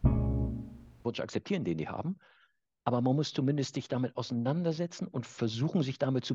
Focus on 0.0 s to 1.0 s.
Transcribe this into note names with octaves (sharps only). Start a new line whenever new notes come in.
C2 A#2 G#3 C#4